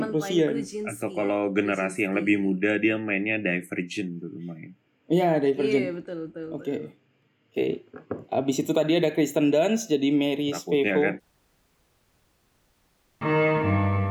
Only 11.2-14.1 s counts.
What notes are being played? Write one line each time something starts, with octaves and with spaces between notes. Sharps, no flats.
D#3
G2